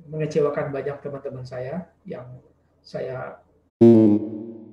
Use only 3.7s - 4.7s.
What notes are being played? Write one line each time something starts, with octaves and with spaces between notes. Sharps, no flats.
A#2
A2
G#2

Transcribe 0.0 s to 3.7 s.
mengecewakan banyak teman-teman saya yang saya